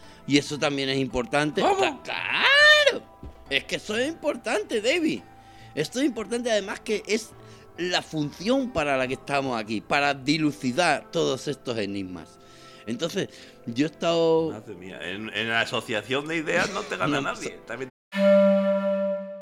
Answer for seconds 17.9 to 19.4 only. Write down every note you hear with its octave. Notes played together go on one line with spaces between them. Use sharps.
G3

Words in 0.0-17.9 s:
Y eso también es importante. ¿Cómo? ¡Claro! Es que eso es importante, David. Esto es importante además que es la función para la que estamos aquí, para dilucidar todos estos enigmas. Entonces, yo he estado... Madre mía, en, en la asociación de ideas no te gana No, nadie, so- también